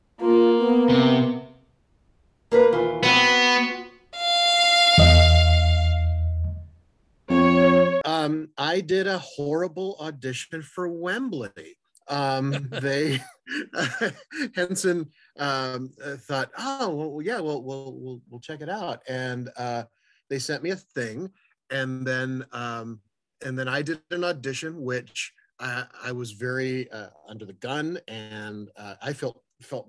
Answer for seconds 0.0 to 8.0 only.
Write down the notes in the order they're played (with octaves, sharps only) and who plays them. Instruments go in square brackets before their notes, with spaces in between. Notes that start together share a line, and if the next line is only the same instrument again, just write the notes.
[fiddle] A#3 [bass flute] F4
[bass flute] B3
[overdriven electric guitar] C3
[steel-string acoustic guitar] A#3 A#4 B4
D#2 E3 F4
[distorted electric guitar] B3 [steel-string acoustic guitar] C4 F#4 F#5
[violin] F5
[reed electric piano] E2 D#5
[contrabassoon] F2 [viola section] C#5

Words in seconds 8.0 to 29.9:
Um, I did a horrible audition for Wembley. Um, they Henson um, uh, thought, oh, well, yeah, well, we'll we'll we'll check it out, and uh, they sent me a thing, and then um, and then I did an audition, which I, I was very uh, under the gun, and uh, I felt felt